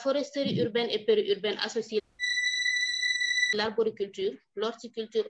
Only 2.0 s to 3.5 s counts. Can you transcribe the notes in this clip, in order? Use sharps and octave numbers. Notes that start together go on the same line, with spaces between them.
B6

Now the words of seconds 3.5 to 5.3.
l'arboriculture, l'horticulture